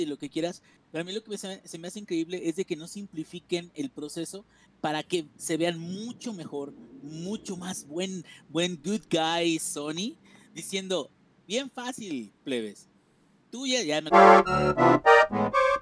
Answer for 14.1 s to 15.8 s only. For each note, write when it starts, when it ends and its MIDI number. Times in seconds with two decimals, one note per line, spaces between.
14.13 14.39 55
14.13 14.39 65
14.13 14.39 67
14.13 14.39 69
14.13 14.39 73
14.13 14.39 77
14.46 14.71 38
14.46 14.71 54
14.46 14.71 88
14.46 14.71 89
14.78 14.95 48
14.78 14.95 52
14.78 14.95 59
14.78 14.95 62
14.78 14.95 65
14.78 14.95 76
15.06 15.22 70
15.06 15.22 74
15.06 15.22 75
15.06 15.22 79
15.06 15.22 82
15.32 15.47 45
15.32 15.47 52
15.32 15.47 56
15.32 15.47 59
15.53 15.75 72
15.53 15.75 73
15.53 15.75 85
15.53 15.75 86